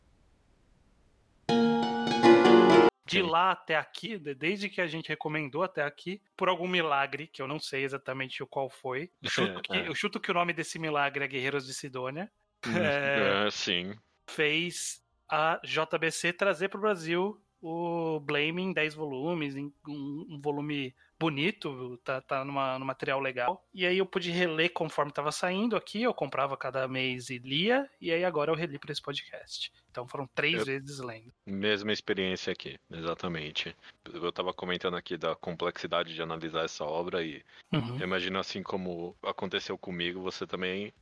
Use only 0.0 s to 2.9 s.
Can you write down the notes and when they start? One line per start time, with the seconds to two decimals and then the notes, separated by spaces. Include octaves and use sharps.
1.49 A#3 G#5
1.83 F#5
2.07 F#5 G#5
2.23 C#4 D4 F4 B4
2.44 F#3 A#3 G#4 D5
2.70 E4 F4 A#4